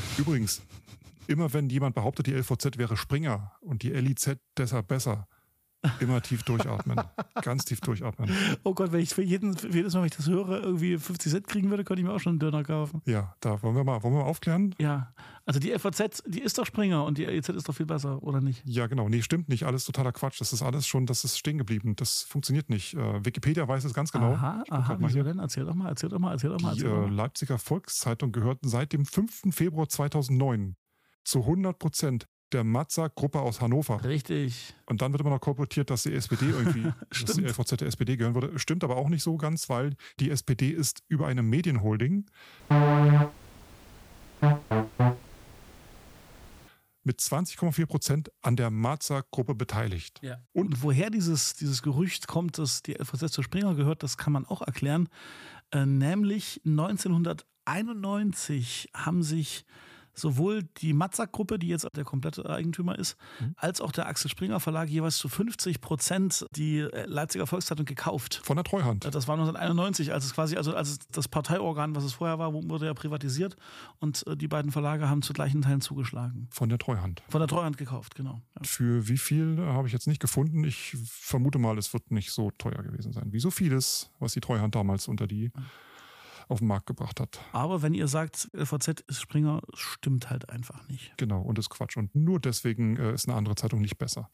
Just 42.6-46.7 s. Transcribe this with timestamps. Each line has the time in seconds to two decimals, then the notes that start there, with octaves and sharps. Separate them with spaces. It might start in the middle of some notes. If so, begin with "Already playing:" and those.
42.70 D3
44.42 D3
44.71 A2
44.99 B2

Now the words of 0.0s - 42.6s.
Übrigens, immer wenn jemand behauptet, die LVZ wäre Springer und die LIZ deshalb besser, immer tief durchatmen. Ganz tief durchatmen. Oh Gott, wenn ich für, jeden, für jedes Mal, wenn ich das höre, irgendwie 50 Cent kriegen würde, könnte ich mir auch schon einen Döner kaufen. Ja, da wollen wir mal, wollen wir mal aufklären? Ja, also die FAZ, die ist doch Springer und die LEZ ist doch viel besser, oder nicht? Ja, genau. Nee, stimmt nicht. Alles totaler Quatsch. Das ist alles schon, das ist stehen geblieben. Das funktioniert nicht. Äh, Wikipedia weiß es ganz genau. Aha, aha, wieso hier. denn? Erzähl doch mal, erzähl doch mal, erzähl doch mal. Die Erzähl doch äh, mal. Leipziger Volkszeitung gehört seit dem 5. Februar 2009 zu 100 Prozent der Matzak-Gruppe aus Hannover. Richtig. Und dann wird immer noch kolportiert, dass die SPD irgendwie, dass die LVZ der SPD gehören würde. Stimmt aber auch nicht so ganz, weil die SPD ist über eine Medienholding